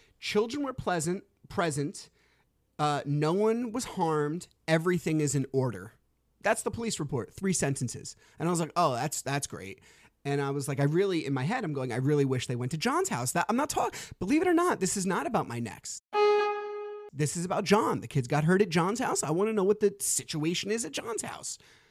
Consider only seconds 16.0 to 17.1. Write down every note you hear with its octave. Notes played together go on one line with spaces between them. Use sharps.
G#4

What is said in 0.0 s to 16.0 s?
Children were pleasant, present. Uh, no one was harmed. Everything is in order. That's the police report. Three sentences. And I was like, oh, that's that's great. And I was like, I really, in my head, I'm going, I really wish they went to John's house. That I'm not talking. Believe it or not, this is not about my Nex.